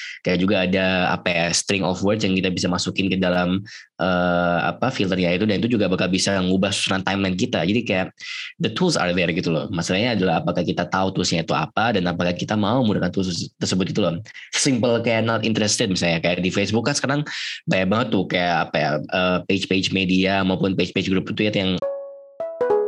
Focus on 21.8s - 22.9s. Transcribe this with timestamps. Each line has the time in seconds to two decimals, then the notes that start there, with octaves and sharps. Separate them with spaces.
21.82 C#5
22.40 E5
22.61 B4
22.70 G#4